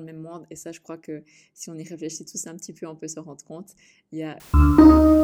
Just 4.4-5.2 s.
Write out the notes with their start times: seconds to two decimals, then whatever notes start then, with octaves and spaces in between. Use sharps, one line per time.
4.54 D2
4.78 D#4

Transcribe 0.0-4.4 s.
même monde. Et ça, je crois que si on y réfléchit tous un petit peu, on peut se rendre compte. Il y a